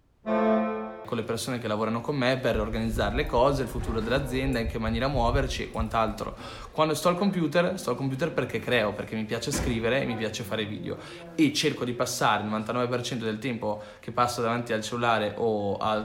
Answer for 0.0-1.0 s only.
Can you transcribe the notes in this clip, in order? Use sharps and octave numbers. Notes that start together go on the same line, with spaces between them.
A2 F3 A3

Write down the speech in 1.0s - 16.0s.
con le persone che lavorano con me per organizzare le cose, il futuro dell'azienda, in che maniera muoverci e quant'altro. Quando sto al computer, sto al computer perché creo, perché mi piace scrivere e mi piace fare video e cerco di passare il 99% del tempo che passo davanti al cellulare o al